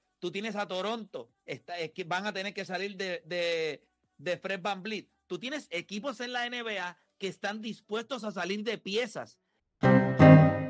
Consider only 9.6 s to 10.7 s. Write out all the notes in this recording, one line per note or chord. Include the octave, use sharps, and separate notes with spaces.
C2 C3 G3 C4
G2 D#3 G3 C4 D#4